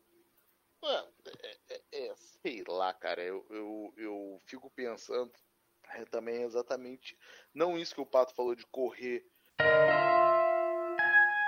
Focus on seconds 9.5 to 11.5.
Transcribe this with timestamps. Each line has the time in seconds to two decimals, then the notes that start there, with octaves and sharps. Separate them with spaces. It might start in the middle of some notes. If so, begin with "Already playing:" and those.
9.60 D3 A#4 D#5
9.88 F4 E5
10.99 G#5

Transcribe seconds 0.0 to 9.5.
É, é, é, sei lá, cara, eu, eu, eu fico pensando é, também exatamente, não isso que o Pato falou de correr,